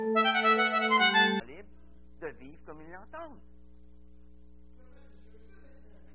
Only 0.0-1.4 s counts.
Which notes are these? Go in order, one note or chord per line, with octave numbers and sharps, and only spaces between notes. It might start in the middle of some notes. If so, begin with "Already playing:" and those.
Already playing: A3 A4
E5
G5
F#5
A4 E5
B4 F#5
A3 A4 E5
F#5
C6
G3 G4 F#5
A5